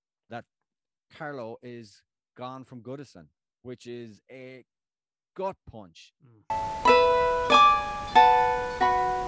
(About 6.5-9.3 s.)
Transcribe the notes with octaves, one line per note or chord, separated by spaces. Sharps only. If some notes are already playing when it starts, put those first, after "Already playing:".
Already playing: C#5 E5 A5
B4 E5 B5
D5 G#5 D6
B4 F#5 A5
F#4 B4 F#5 B5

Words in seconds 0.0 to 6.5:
that Carlo is gone from Goodison, which is a gut punch Mm.